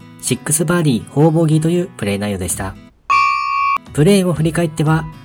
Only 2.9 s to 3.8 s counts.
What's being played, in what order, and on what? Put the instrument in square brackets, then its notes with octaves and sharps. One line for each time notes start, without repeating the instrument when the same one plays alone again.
[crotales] C#6 D6 D7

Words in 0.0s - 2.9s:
6バーディー4ボギーというプレー内容でした。